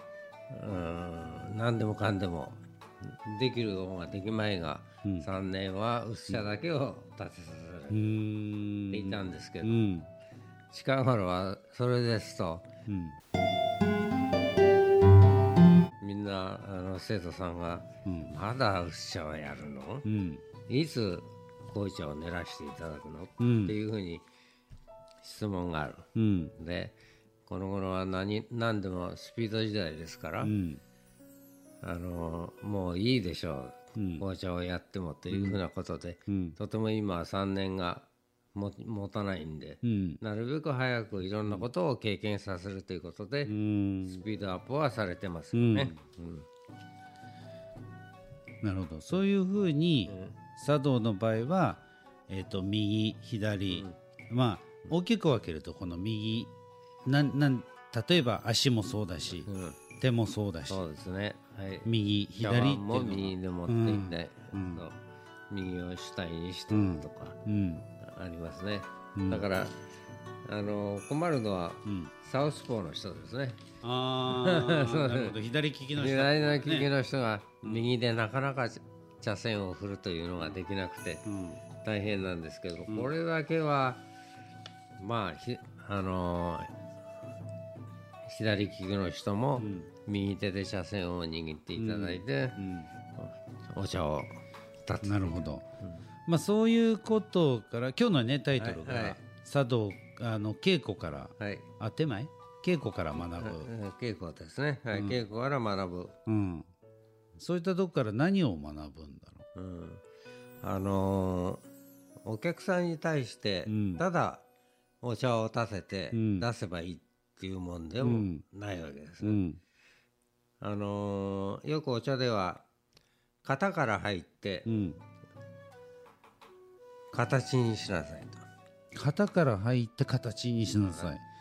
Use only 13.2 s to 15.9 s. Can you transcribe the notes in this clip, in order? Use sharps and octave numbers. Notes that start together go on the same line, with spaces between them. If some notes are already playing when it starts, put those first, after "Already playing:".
F5
G#3
C4
D5
G4
G2
C3
F3